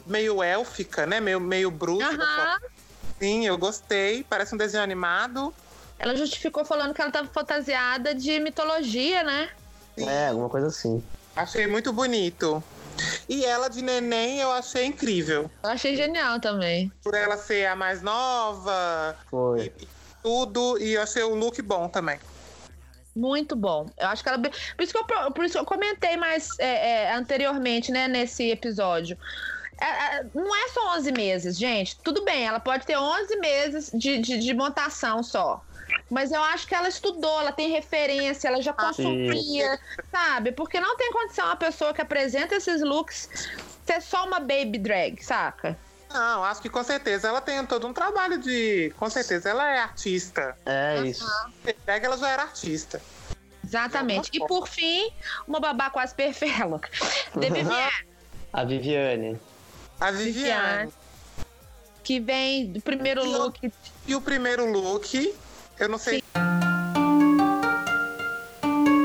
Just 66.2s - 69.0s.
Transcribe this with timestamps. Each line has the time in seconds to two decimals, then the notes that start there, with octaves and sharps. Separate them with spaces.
66.35 F3
66.61 F4
66.95 D4
67.20 C#5
67.39 G4
67.63 A#4
67.87 F5
68.19 F5
68.63 D4
68.86 C#5